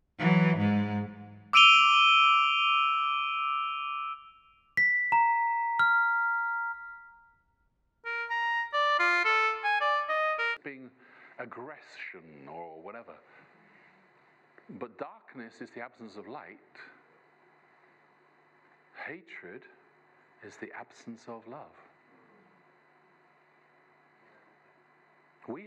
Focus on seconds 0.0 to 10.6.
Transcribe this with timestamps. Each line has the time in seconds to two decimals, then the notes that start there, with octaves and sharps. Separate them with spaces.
0.18 E3 F#3
0.57 G#2 G#3
1.53 D6 E6 D7 D#7 F7 G7
4.77 B6
5.12 A#5
5.79 F6
8.05 A#4
8.30 A#5
8.73 D5
8.99 F4
9.25 A4
9.64 G#5
9.81 D5
10.09 D#5
10.39 A#4